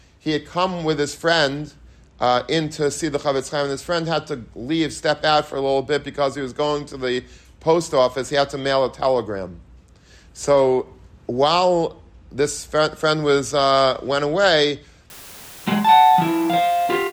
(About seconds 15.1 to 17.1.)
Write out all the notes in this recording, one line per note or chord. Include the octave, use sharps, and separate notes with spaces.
F#3 G#3
F#5 A5
F3 E4
C5 F5
F4 G4